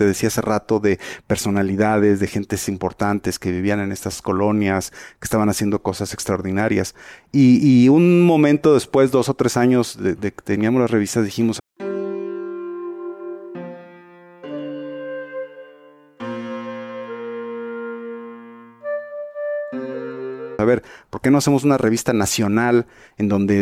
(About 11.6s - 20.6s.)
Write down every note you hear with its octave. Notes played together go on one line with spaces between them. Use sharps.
G3 F4
F3
D3 C5
D5
C5
A#2 C5
C5
C5
C5
A#4
D5
D5
D5
C3 C5
C5
A#4
G4
A#4